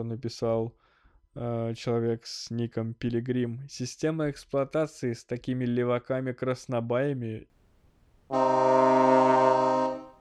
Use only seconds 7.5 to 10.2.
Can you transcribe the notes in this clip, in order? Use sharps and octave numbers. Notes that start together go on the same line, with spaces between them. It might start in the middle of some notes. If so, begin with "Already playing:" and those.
C3 C4 D#4